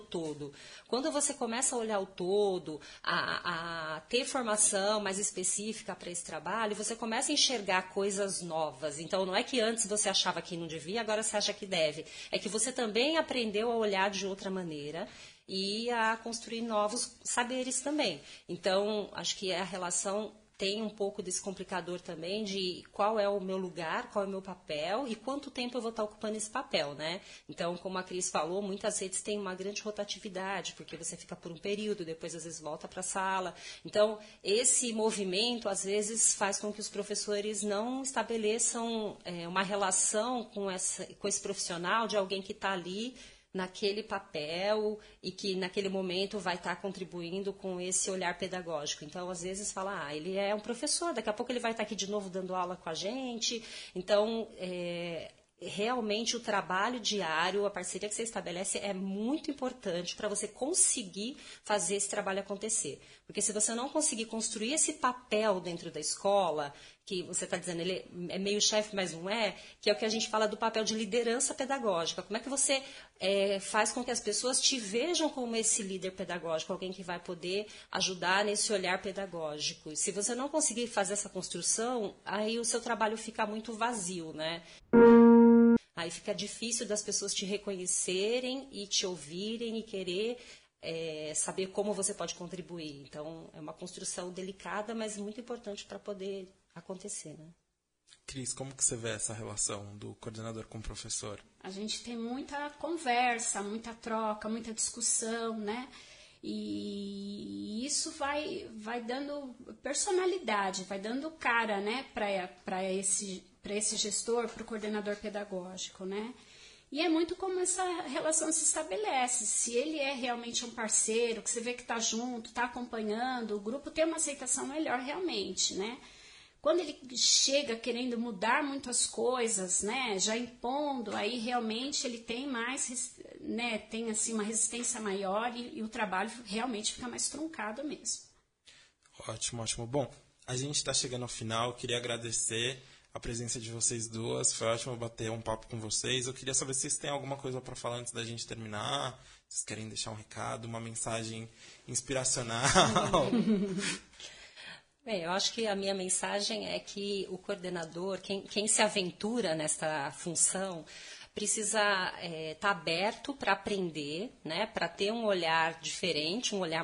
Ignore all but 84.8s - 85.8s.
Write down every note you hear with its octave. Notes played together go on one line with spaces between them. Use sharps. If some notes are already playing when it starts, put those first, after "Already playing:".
A#3